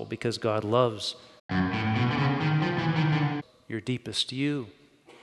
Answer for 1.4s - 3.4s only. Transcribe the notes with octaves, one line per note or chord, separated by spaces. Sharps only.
F#2
A2
B2
D3
C#3
D#3
F3
E3
D#3
D3